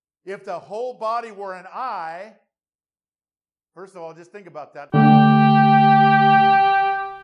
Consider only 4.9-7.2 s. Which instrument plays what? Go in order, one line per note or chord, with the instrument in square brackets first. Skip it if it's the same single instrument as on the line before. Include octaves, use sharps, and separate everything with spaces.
[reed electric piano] D3 A3 [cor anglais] G4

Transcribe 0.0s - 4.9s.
If the whole body were an eye, first of all, just think about that.